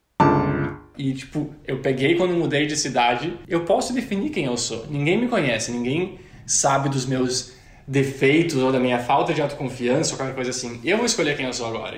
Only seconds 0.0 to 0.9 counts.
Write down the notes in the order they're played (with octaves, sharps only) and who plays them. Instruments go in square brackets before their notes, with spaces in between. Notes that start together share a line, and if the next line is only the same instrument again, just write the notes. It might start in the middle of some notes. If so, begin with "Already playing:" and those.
[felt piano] G1 C#2 A5 D6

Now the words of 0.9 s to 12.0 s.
E, tipo, eu peguei quando mudei de cidade, eu posso definir quem eu sou. Ninguém me conhece, ninguém sabe dos meus defeitos ou da minha falta de autoconfiança ou qualquer coisa assim. Eu vou escolher quem eu sou agora.